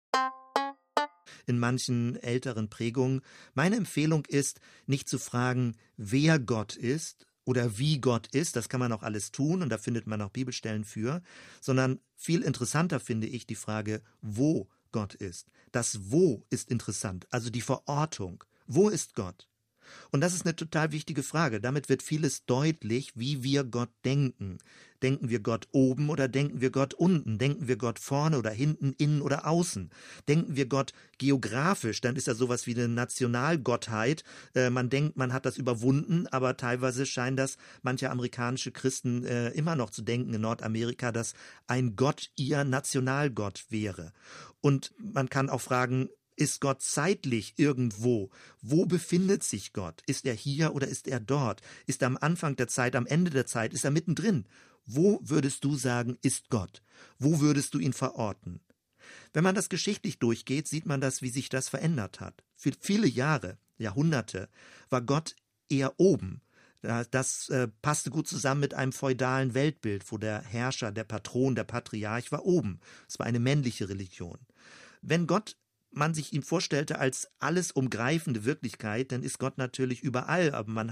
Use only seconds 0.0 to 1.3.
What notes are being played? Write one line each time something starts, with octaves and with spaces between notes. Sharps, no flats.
C4
C#4
D4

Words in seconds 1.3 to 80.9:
in manchen älteren Prägungen, meine Empfehlung ist, nicht zu fragen, wer Gott ist oder wie Gott ist, das kann man auch alles tun und da findet man auch Bibelstellen für, sondern viel interessanter finde ich die Frage, wo Gott ist. Das Wo ist interessant, also die Verortung. Wo ist Gott? Und das ist eine total wichtige Frage. Damit wird vieles deutlich, wie wir Gott denken. Denken wir Gott oben oder denken wir Gott unten? Denken wir Gott vorne oder hinten, innen oder außen? Denken wir Gott geografisch? Dann ist er sowas wie eine Nationalgottheit. Äh, man denkt, man hat das überwunden, aber teilweise scheinen das manche amerikanische Christen äh, immer noch zu denken in Nordamerika, dass ein Gott ihr Nationalgott wäre. Und man kann auch fragen, ist Gott zeitlich irgendwo? Wo befindet sich Gott? Ist er hier oder ist er dort? Ist er am Anfang der Zeit, am Ende der Zeit? Ist er mittendrin? Wo würdest du sagen, ist Gott? Wo würdest du ihn verorten? Wenn man das geschichtlich durchgeht, sieht man das, wie sich das verändert hat. Für viele Jahre, Jahrhunderte, war Gott eher oben. Das äh, passte gut zusammen mit einem feudalen Weltbild, wo der Herrscher, der Patron, der Patriarch war oben. Es war eine männliche Religion. Wenn Gott man sich ihm vorstellte als alles umgreifende Wirklichkeit, dann ist Gott natürlich überall, aber man